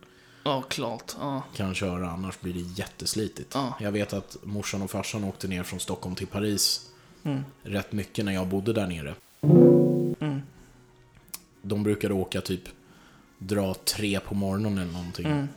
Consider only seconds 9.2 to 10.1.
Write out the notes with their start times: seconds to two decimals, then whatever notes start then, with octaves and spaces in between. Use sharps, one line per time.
9.43 D3
9.49 F3
9.56 B3
9.62 C#4